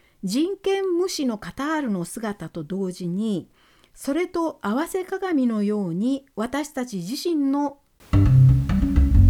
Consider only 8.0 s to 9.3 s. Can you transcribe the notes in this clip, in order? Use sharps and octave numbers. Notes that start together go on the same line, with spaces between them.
G2
C3
C#2
G3
C#4
C#2
F#1